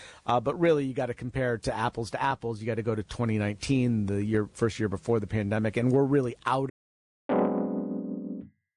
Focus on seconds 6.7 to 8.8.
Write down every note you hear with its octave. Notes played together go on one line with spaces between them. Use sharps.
F#3 G#3 B3 C4 D4